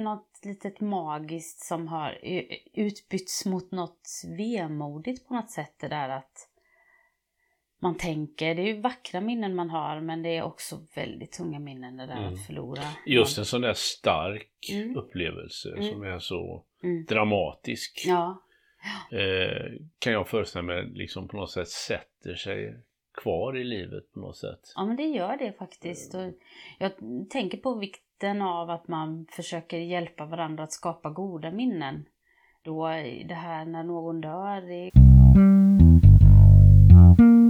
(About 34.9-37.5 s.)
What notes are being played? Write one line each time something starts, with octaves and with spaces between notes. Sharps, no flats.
C2
G3
E2
G1
G1
F2
A#3